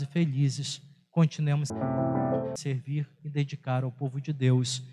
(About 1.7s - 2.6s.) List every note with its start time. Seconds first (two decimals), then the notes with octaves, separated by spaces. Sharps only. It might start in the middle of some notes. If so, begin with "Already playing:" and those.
Already playing: F#2 A2
1.80 A2 C3
1.97 C3 E3
2.14 G3 B3
2.32 A3 C4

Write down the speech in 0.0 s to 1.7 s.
e felizes, continuemos